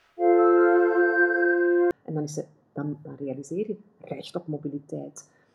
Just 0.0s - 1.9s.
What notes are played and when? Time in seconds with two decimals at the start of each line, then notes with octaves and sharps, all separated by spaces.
0.17 F4 A4 C5 F5
0.35 E6
0.55 F6
0.73 G6
1.28 F4 C5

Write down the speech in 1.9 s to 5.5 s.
En dan, is het, dan, dan realiseer je recht op mobiliteit.